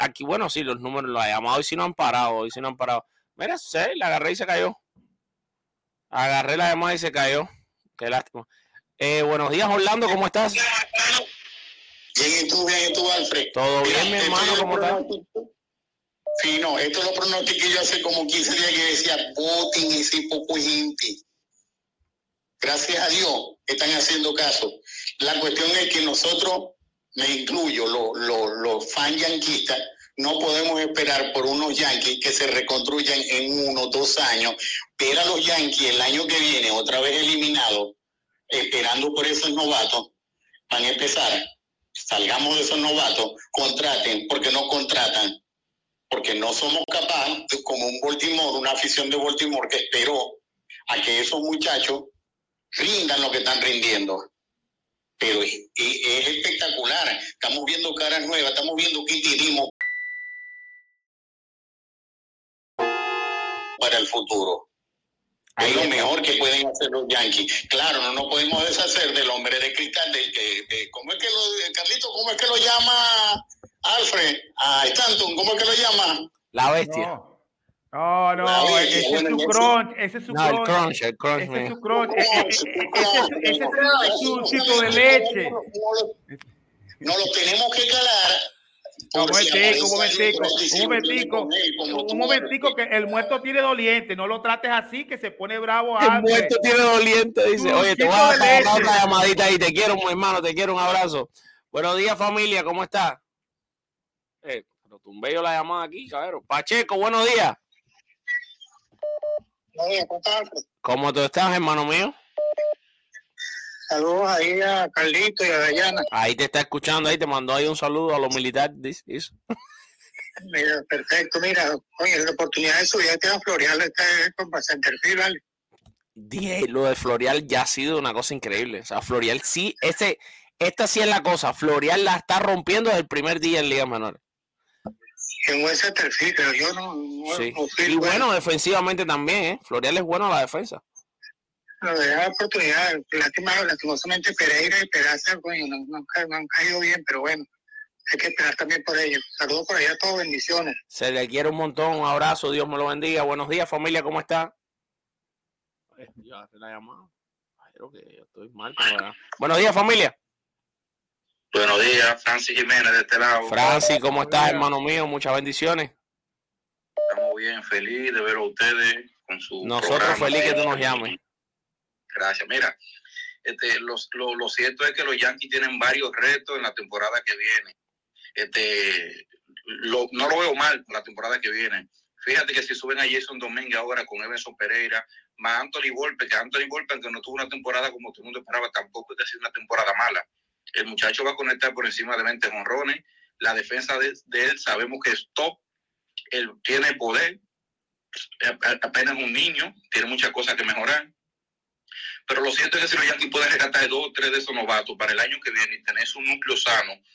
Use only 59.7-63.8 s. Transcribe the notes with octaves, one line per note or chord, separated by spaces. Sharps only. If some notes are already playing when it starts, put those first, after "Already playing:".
B6
F4 F#4 G#4 A#4 A5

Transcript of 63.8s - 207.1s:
para el futuro. Es lo mejor que pueden hacer los Yankees. Claro, no nos podemos deshacer del hombre de cristal, del que, ¿cómo es que lo, Carlito, cómo es que lo llama Alfred, a Stanton, ¿cómo es que lo llama? La bestia. No. No, ese es su crunch, ese es su no, crunch. el crunch, ese es su crunch, ese, es su de leche. No lo tenemos que calar un momentico, un momentico, un momentico, un momentico que el muerto tiene doliente, no lo trates así que se pone bravo. El muerto tiene doliente, dice, oye, te voy a dar una llamadita y te quiero, mi hermano, te quiero, un abrazo. Buenos días familia, ¿cómo estás? Eh, pero tumbé yo la llamada aquí, cabrón. Pacheco, buenos días. ¿Cómo tú estás, hermano mío? Saludos ahí a Carlito y a Dayana. Ahí te está escuchando, ahí te mandó ahí un saludo a los militares. Mira, perfecto, mira, oye, la oportunidad de subir a Florial está con bastante ¿vale? Dije, lo de Florial ya ha sido una cosa increíble. O sea, Florial sí, este, esta sí es la cosa. Florial la está rompiendo desde el primer día en Liga Menor. En buen centerfield, pero yo no. sí. y bueno, defensivamente también, ¿eh? Florial es bueno a la defensa nos da oportunidad. Lástima, lastimosamente Pereira y Peraza, bueno, no, no, han caído bien, pero bueno, hay que esperar también por ellos. Saludos por allá a todos, bendiciones. Se le quiere un montón, un abrazo, Dios me lo bendiga. Buenos días, familia, ¿cómo está? Ya la llamada. Creo que yo estoy mal. Buenos días, familia. Buenos días, Francis Jiménez de este lado. Francis, ¿cómo estás, hermano mío? Muchas bendiciones. Estamos bien, feliz de ver a ustedes con su. Nosotros feliz que tú nos llames. Gracias. Mira, este, los, lo, cierto es que los Yankees tienen varios retos en la temporada que viene. Este, no lo veo mal la temporada que viene. Fíjate que si suben a Jason Domingue ahora con Emerson Pereira, más Anthony Volpe, que Anthony Volpe, aunque no tuvo una temporada como todo el mundo esperaba, tampoco es decir una temporada mala. El muchacho va a conectar por encima de 20 honrones. La defensa de, de, él sabemos que es top. Él tiene poder. Apenas un niño, tiene muchas cosas que mejorar. Pero lo cierto es que si los Yankees pueden rescatar dos o tres de esos novatos para el año que viene y tener su núcleo sano,